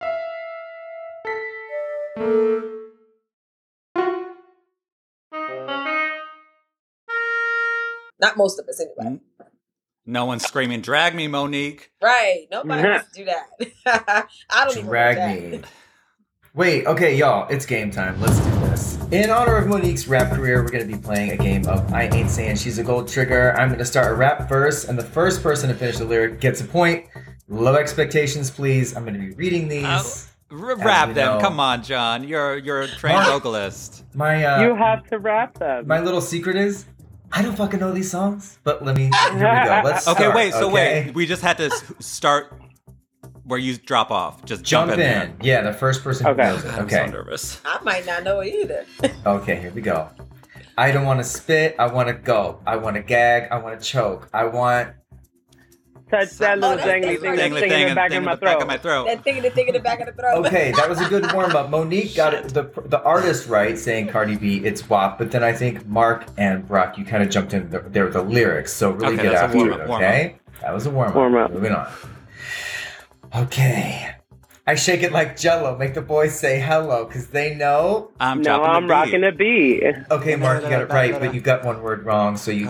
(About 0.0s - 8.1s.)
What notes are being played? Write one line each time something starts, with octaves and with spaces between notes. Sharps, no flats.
E5 F5
A4 B6
D5
A3 A#3 A4
F4 F#4
D#4
C3
C#4
D#4
A#4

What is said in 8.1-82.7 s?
Not most of us, anyway. no one's screaming, "Drag me, Monique!" Right? Nobody wants to do that. I don't even Drag me. that. Wait, okay, y'all, it's game time. Let's do this. In honor of Monique's rap career, we're gonna be playing a game of I Ain't Saying She's a Gold Trigger. I'm gonna start a rap verse, and the first person to finish the lyric gets a point. Low expectations, please. I'm gonna be reading these. Uh, R- rap them, know- come on, John. You're you're a trained What? vocalist. My uh, you have to rap them. my little secret is I don't fucking know these songs, but let me. Here we go. Let's Okay, start, wait. So okay? wait, we just had to start where you drop off. Just Jump, jump, in. there. Yeah, the first person Okay. who knows it. I'm Okay. so nervous. I might not know it either. Okay, here we go. I don't want to spit. I want to go. I want to gag. I want to choke. I want. touch that little Oh, dangly thing right. that's thing in the back of my the back throat. of my throat. That thing in the thing in the back of the throat. Okay, that was a good warm up. Monique got it, the the artist right, saying Cardi B, it's WAP. But then I think Mark and Brock, you kind of jumped in there with the lyrics. So really Okay, get after warm-up, it. warm-up. Okay, that was a warm up. Warm up. Moving on. Okay, I shake it like Jello. Make the boys say hello because they know. I'm No, I'm the rocking a beat. Okay, Mark, you got it right, but you got one word wrong, so you Oh,